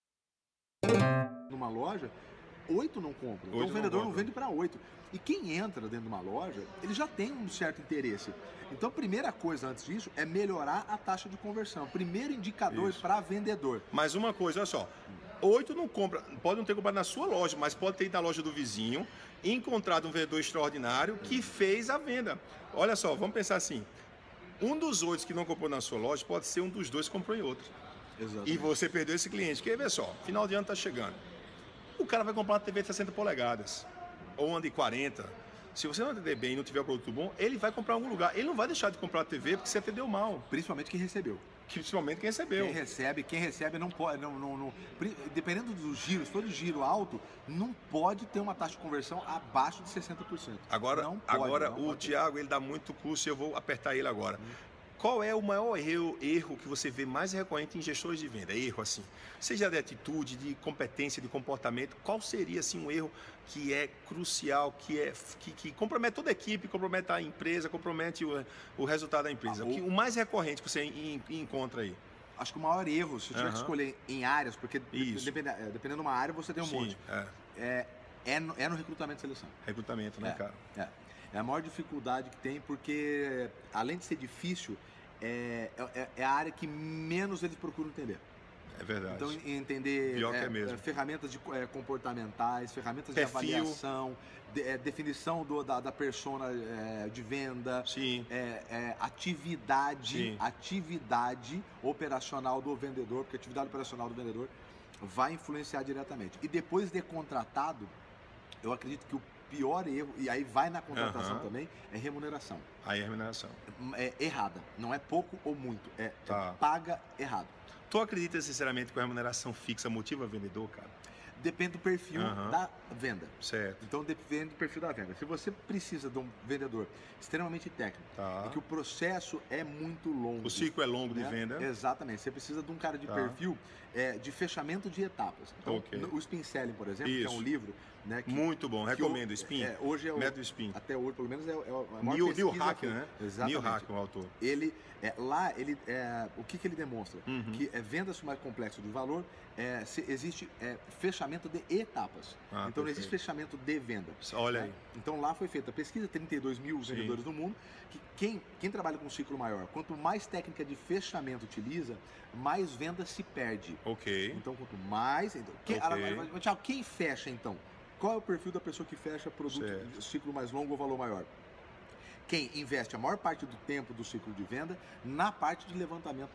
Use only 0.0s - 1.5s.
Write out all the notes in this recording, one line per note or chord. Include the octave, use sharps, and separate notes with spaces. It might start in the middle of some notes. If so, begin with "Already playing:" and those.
G3
A#3
G3
C3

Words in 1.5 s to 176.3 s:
de uma loja, oito não compram. Então o vendedor não, não vende para oito. E quem entra dentro de uma loja, ele já tem um certo interesse. Então a primeira coisa antes disso é melhorar a taxa de conversão. Primeiro indicador para vendedor. Mas uma coisa, olha só. Oito não compra, pode não ter comprado na sua loja, mas pode ter ido na loja do vizinho, encontrado um vendedor extraordinário que fez a venda. Olha só, vamos pensar assim: um dos oito que não comprou na sua loja pode ser um dos dois que comprou em outro. Exatamente. E você perdeu esse cliente. Quer ver só? Final de ano está chegando. O cara vai comprar uma TV de 60 polegadas ou uma de 40. Se você não atender bem e não tiver um produto bom, ele vai comprar em algum lugar. Ele não vai deixar de comprar a TV porque você atendeu mal. Principalmente quem recebeu principalmente quem recebeu. Quem recebe, quem recebe não pode, não, não, não, dependendo do giro, se for de giro alto, não pode ter uma taxa de conversão abaixo de 60%. Agora, pode, agora o Tiago ele dá muito curso e eu vou apertar ele agora. Hum. Qual é o maior erro, erro que você vê mais recorrente em gestores de venda? Erro assim, seja de atitude, de competência, de comportamento. Qual seria assim um erro que é crucial, que é que, que compromete toda a equipe, compromete a empresa, compromete o, o resultado da empresa? Ah, o, que, o mais recorrente que você encontra aí? Acho que o maior erro, se eu tiver uhum. que escolher em áreas, porque dependendo, é, dependendo de uma área você tem um Sim, monte. É. É, é, no, é no recrutamento e seleção. Recrutamento, né, é, cara? É. É a maior dificuldade que tem, porque além de ser difícil, é, é, é a área que menos eles procuram entender. É verdade. Então, entender é, é é, ferramentas de, é, comportamentais, ferramentas Perfil. de avaliação, de- é, definição do- da, da persona é, de venda, Sim. é, é, atividade, Sim. atividade operacional do vendedor, porque a atividade operacional do vendedor vai influenciar diretamente. E depois de contratado, eu acredito que o pior erro, e aí vai na contratação Aham. também, é remuneração. Aí a remuneração. É errada. Não é pouco ou muito. É, é Tá. paga errado. Tu acredita sinceramente que a remuneração fixa motiva vendedor, cara? Depende do perfil Aham. da venda. Certo. Então depende do perfil da venda. Se você precisa de um vendedor extremamente técnico, Tá. e que o processo é muito longo. O ciclo é longo de né? venda. Exatamente. Você precisa de um cara de Tá. perfil é, de fechamento de etapas. Então, Ok. no- o Spin Selling, por exemplo, que é Isso. um livro, né? Que, Muito bom, recomendo. o- Spin. é, hoje é o, Método Spin. até hoje, pelo menos, é, o- é a maior Neil, Neil Hack, né? Exatamente. Neil Hack, o autor. Ele é, lá ele é, o que, que ele demonstra Uhum. que é venda-se mais complexo de valor é, se existe é, fechamento de etapas Ah, então não existe perfeito. fechamento de venda Olha né? aí. então lá foi feita a pesquisa 32 mil Sim. vendedores do mundo que quem, quem trabalha com um ciclo maior quanto mais técnica de fechamento utiliza mais venda se perde Ok. então quanto mais então, quem, Ok. mas, Thiago, quem fecha então qual é o perfil da pessoa que fecha produto Certo. de ciclo mais longo ou valor maior quem investe a maior parte do tempo do ciclo de venda na parte de levantamento